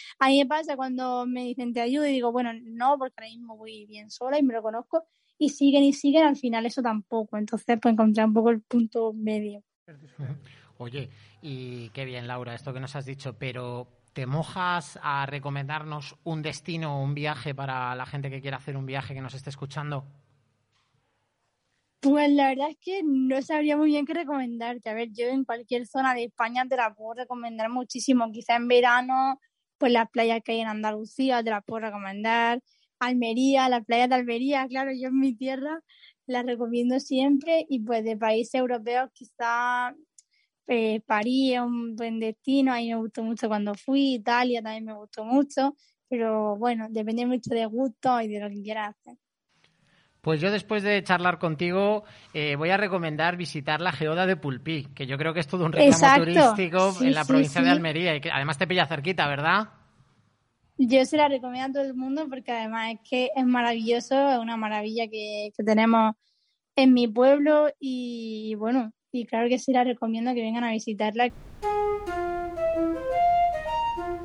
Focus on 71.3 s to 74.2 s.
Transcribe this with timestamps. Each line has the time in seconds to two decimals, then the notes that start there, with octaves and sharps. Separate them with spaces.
71.62 G#4
72.06 F4
72.56 E5
72.75 E4
72.95 C5
73.11 F5
73.53 D#5
73.67 A#5
73.97 F4